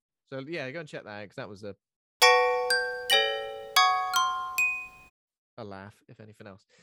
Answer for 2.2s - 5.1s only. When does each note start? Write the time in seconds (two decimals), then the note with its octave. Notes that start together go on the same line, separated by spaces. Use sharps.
2.22 B4 F#5 A5 C#6 A#6 D7
2.70 G6
3.10 A4 C#5 G5 A#6 F#7
3.76 F#5 C#6 D#6 G#6
4.14 C6 F6
4.58 D#7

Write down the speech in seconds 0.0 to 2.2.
So yeah, go and check that out because that was a